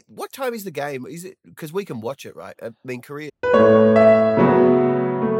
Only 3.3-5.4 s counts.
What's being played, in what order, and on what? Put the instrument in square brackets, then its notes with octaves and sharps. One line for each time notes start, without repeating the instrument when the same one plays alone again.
[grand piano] B4
A2 A3 C#5
E5
C#3 F#3 B3
A3